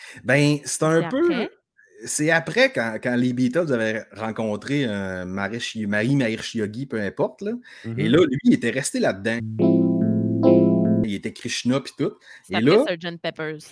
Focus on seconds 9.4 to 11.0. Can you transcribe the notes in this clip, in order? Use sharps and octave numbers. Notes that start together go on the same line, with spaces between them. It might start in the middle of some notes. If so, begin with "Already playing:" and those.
Already playing: A2
F3 G#3 C4 E4
A2
F3 G#3 C4 E4
A2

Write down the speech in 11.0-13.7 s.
Il était Krishna puis tout. Et après là, Sgt. Peppers.